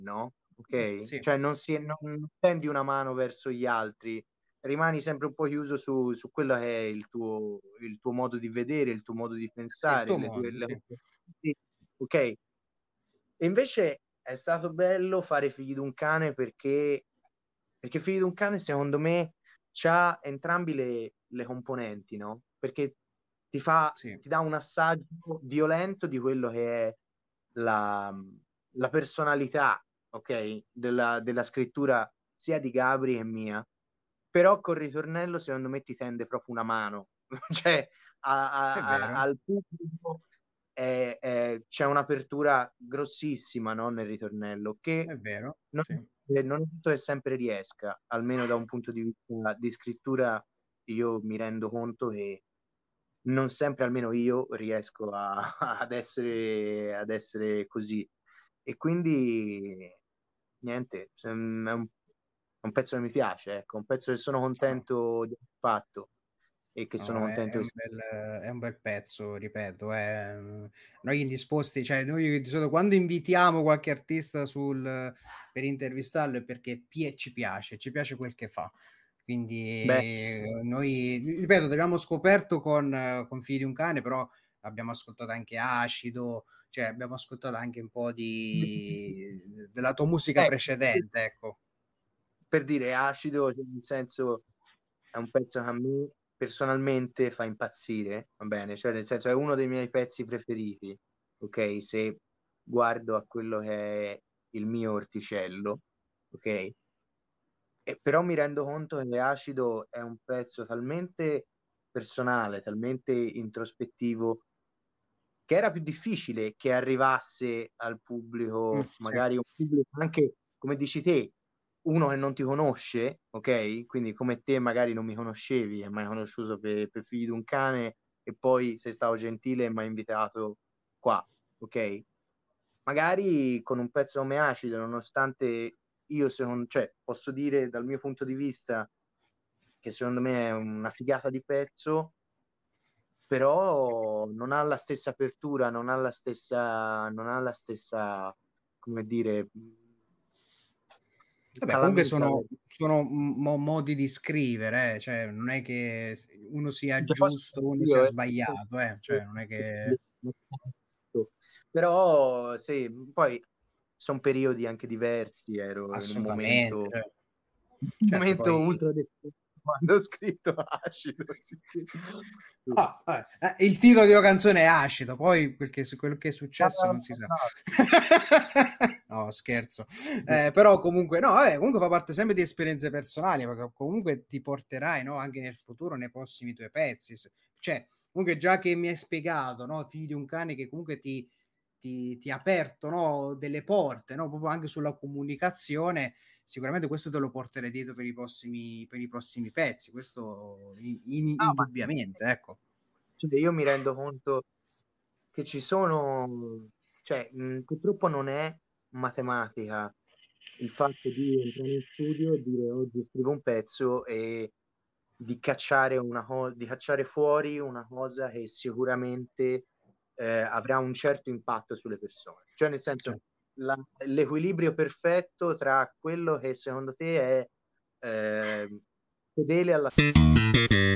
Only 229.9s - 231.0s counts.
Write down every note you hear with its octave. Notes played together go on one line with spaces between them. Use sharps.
D3
D#2
A2
A#2
G2